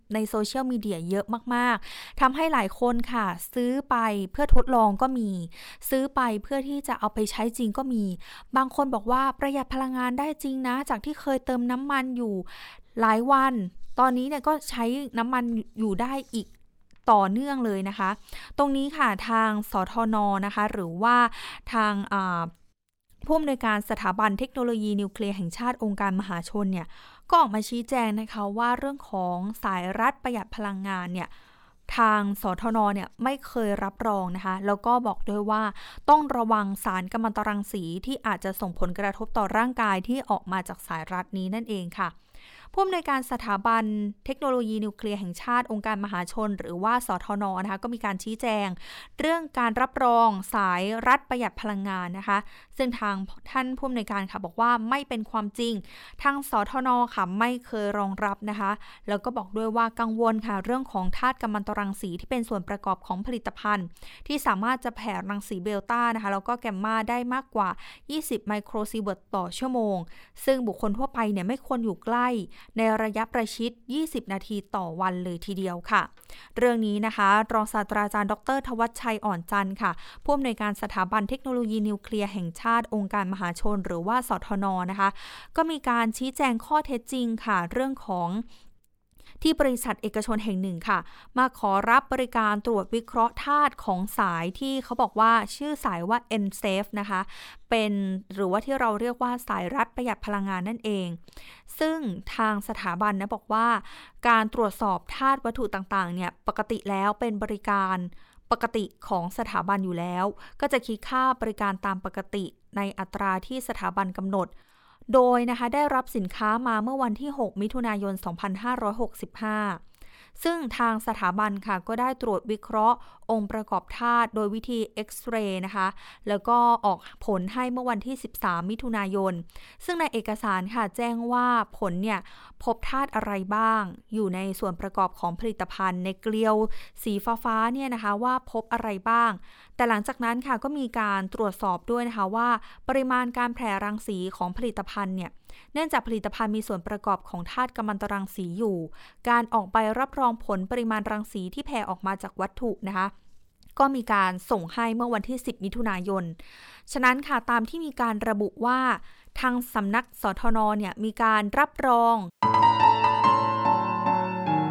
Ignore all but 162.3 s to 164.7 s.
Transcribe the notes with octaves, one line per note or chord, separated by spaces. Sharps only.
A2 B5
B5
A#5
A5
A3 A#5
B5
A2 C6
F#3 A5
F#3 A5
D#3 G#5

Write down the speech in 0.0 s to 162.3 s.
ในโซเชียลมีเดียเยอะมากๆทำให้หลายคนค่ะ ซื้อไปเพื่อทดลองก็มีซื้อไปเพื่อที่จะเอาไปใช้จริงก็มีบางคนบอกว่าประหยัดพลังงานได้จริงนะ จากที่เคยเติมน้ำมันอยู่หลายวันตอนนี้เนี่ยก็ใช้น้ำมันอยู่ได้อีกต่อเนื่องเลยนะคะตรงนี้ค่ะทางสทนนะคะ หรือว่าทางผู้อำนวยการสถาบันเทคโนโลยีนิวเคลียร์แห่งชาติองค์การมหาชนเนี่ยก็ออกมาชี้แจงนะคะว่าเรื่องของสายรัดประหยัดพลังงานเนี่ยทางสทนเนี่ยไม่เคยรับรองนะคะ แล้วก็บอกด้วยว่าต้องระวังสารกัมมันตรังสีที่อาจจะส่งผลกระทบต่อร่างกายที่ออกมาจากสายรัดนี้นั่นเองค่ะผู้อำนวยการสถาบันเทคโนโลยีนิวเคลียร์แห่งชาติองค์การมหาชน หรือว่าสทนนะคะก็มีการชี้แจงเรื่องการรับรองสายรัดประหยัดพลังงานนะคะซึ่งทางท่านผู้อำนวยการค่ะบอกว่าไม่เป็นความจริงทางสทนค่ะไม่เคยรองรับนะคะแล้วก็บอกด้วยว่ากังวลค่ะเรื่องของธาตุกัมมันตรังสีที่เป็นส่วนประกอบของผลิตภัณฑ์ที่สามารถจะแผ่รังสีเบต้านะคะแล้วก็แกมมาได้มากกว่า 20 ไมโครซีเวิร์ตต่อชั่วโมง ซึ่งบุคคลทั่วไปเนี่ยไม่ควรอยู่ใกล้ในระยะประชิด 20 นาทีต่อวันเลยทีเดียวค่ะ เรื่องนี้นะคะรองศาสตราจารย์ดร ทวัชชัยอ่อนจันทร์ค่ะผู้อำนวยการสถาบันเทคโนโลยีนิวเคลียร์แห่งชาติองค์การมหาชน หรือว่าสทนนะคะก็มีการชี้แจงข้อเท็จจริงค่ะ เรื่องของที่บริษัทเอกชนแห่งหนึ่งค่ะ มาขอรับบริการตรวจวิเคราะห์ธาตุของสายที่เขาบอกว่าชื่อสายว่า n s a f e นะคะ เป็นหรือว่าที่เราเรียกว่าสายรัดประหยัดพลังงานนั่นเองซึ่งทางสถาบันนะบอกว่าการตรวจสอบธาตุวัตถุต่างๆเนี่ยปกติแล้วเป็นบริการปกติของสถาบันอยู่แล้วก็จะคิดค่าบริการตามปกติในอัตราที่สถาบันกำหนด โดยนะคะได้รับสินค้ามาเมื่อวันที่ 6 มิถุนายน 2565 ซึ่งทางสถาบันค่ะก็ได้ตรวจวิเคราะห์องค์ประกอบธาตุโดยวิธีเอ็กซเรย์นะคะ แล้วก็ออกผลให้เมื่อวันที่ 13 มิถุนายน ซึ่งในเอกสารค่ะแจ้งว่าผลเนี่ยพบธาตุอะไรบ้างอยู่ในส่วนประกอบของผลิตภัณฑ์ในเกลียวสีฟ้าฟาเนี่ยนะคะว่าพบอะไรบ้างแต่หลังจากนั้นค่ะก็มีการตรวจสอบด้วยนะคะว่าปริมาณการแผ่รังสีของผลิตภัณฑ์เนี่ยเนื่องจากผลิตภัณฑ์มีส่วนประกอบของธาตุกัมมันตรังสีอยู่การออกใบรับรองผลปริมาณรังสีที่แผ่ออกมาจากวัตถุนะคะ ก็มีการส่งให้เมื่อวันที่ 10 มิถุนายน ฉะนั้นค่ะตามที่มีการระบุว่าทางสำนักสทนเนี่ยมีการรับรอง